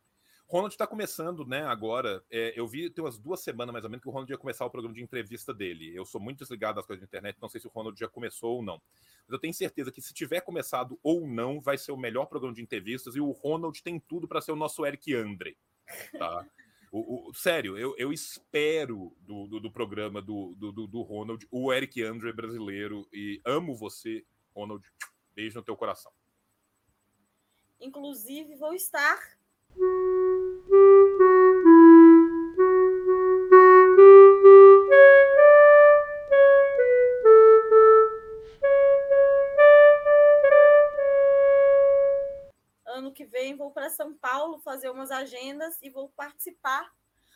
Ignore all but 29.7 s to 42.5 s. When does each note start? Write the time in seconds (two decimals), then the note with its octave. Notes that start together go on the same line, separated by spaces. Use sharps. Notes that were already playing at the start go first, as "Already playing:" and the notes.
29.78 F#4
30.71 G4
31.18 F#4
31.65 E4
32.58 F#4
33.05 F#4
33.51 F#4
33.97 G4
34.44 G4
34.90 C#5
35.37 D5
36.31 C#5
36.78 B4
37.25 A4
37.71 A4
38.64 C#5
39.11 C#5
39.58 D5
40.05 D5
40.43 C#5
40.51 D5
40.97 C#5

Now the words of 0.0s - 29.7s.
Ronald está começando, né? Agora, é, eu vi tem umas duas semanas mais ou menos que o Ronald ia começar o programa de entrevista dele. Eu sou muito desligado das coisas de internet, não sei se o Ronald já começou ou não. Mas eu tenho certeza que se tiver começado ou não, vai ser o melhor programa de entrevistas e o Ronald tem tudo para ser o nosso Eric Andre. Tá? O, o, sério, eu, eu espero do, do, do programa do, do, do Ronald o Eric Andre brasileiro e amo você, Ronald. Beijo no teu coração. Inclusive, vou estar